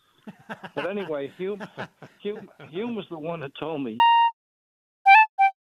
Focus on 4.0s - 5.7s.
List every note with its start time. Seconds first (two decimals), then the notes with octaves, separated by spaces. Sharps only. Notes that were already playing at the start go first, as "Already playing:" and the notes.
Already playing: A#5
5.06 G5
5.15 A5
5.39 G5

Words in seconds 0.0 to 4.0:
but anyway, Hume, Hume, Hume was the one that told me.